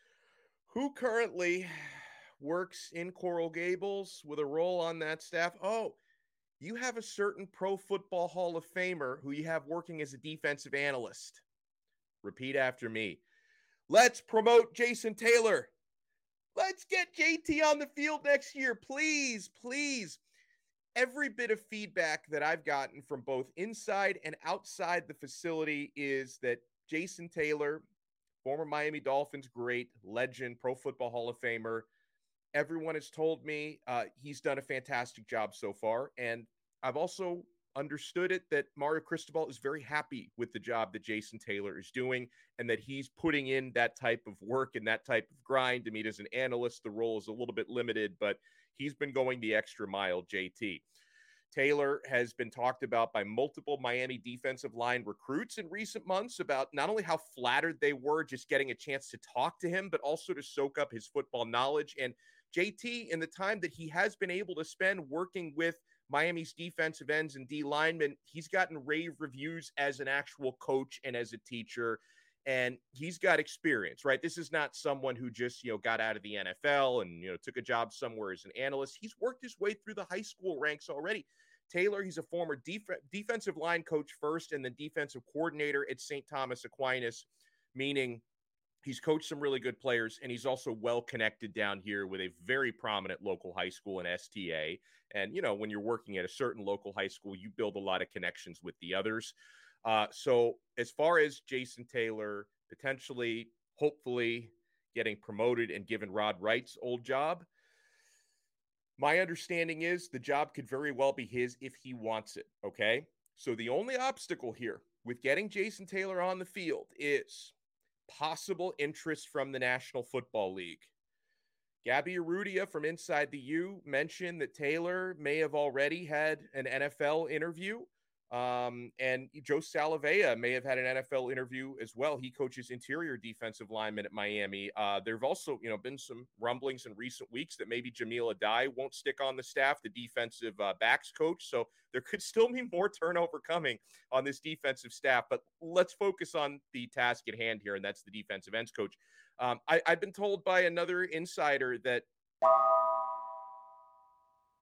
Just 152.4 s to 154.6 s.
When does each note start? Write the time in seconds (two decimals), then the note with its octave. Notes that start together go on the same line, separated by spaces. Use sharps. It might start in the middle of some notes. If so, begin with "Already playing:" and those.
152.42 E5 G5 B5 C#6 D#6